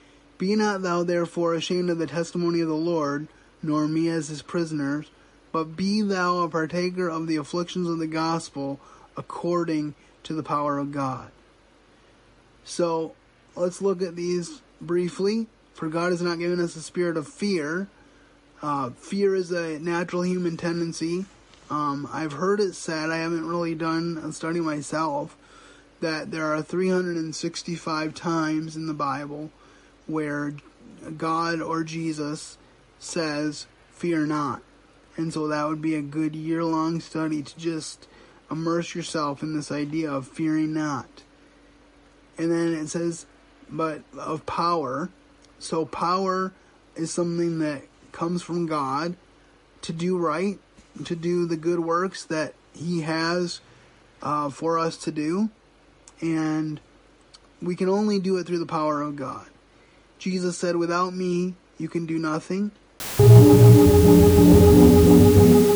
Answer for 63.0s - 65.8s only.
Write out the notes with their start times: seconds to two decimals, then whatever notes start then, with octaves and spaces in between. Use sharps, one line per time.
63.19 A#2 G#4
63.36 F#3 D4
63.52 A#2
63.69 F#3 D4
63.86 F2
64.03 F3 G#3 D4
64.20 F2
64.36 F3 G#3 D4
64.52 F2 G#4
64.69 F3 B3 D4
64.85 F2
65.03 F3 B3 D4
65.19 F#2
65.35 F3 G#3 B3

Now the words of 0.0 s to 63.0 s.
Be not thou therefore ashamed of the testimony of the Lord, nor me as his prisoner, but be thou a partaker of the afflictions of the gospel according to the power of God. So, let's look at these briefly. For God has not given us a spirit of fear. Uh, fear is a natural human tendency. Um, I've heard it said, I haven't really done a study myself, that there are 365 times in the Bible where God or Jesus says, Fear not. And so that would be a good year long study to just immerse yourself in this idea of fearing not. And then it says, but of power. So power is something that comes from God to do right, to do the good works that He has uh, for us to do, and we can only do it through the power of God. Jesus said, "Without me, you can do nothing."